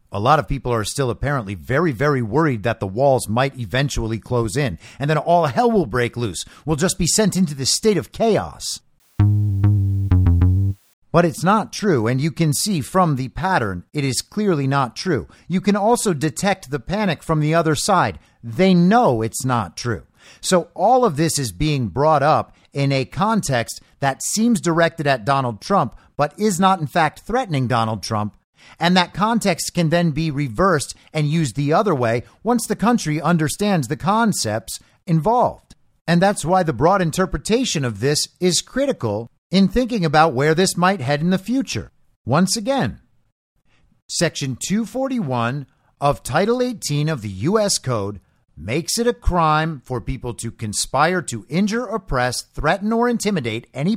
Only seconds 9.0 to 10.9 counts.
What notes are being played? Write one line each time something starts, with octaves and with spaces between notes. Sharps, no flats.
G#2
G2
G#2
G2
F#2
F2
F#2
G2